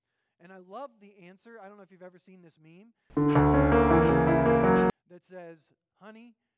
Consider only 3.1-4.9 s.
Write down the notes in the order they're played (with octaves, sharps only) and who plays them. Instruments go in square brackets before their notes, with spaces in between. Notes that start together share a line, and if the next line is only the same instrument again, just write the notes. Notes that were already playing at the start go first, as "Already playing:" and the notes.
[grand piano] D3
D2
C#4
A#3
E3
C#3
E4
A#3
F#3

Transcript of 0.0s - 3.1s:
And I love the answer. I don't know if you've ever seen this meme